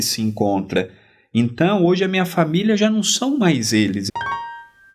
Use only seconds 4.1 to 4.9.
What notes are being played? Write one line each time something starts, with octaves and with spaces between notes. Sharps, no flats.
A#5
G6
C#6
A#5